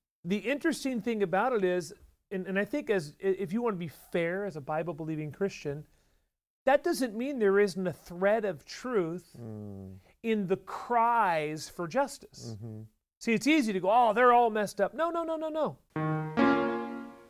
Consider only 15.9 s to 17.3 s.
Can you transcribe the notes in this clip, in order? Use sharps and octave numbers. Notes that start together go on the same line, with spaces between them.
D#3
A#3 C#4 F4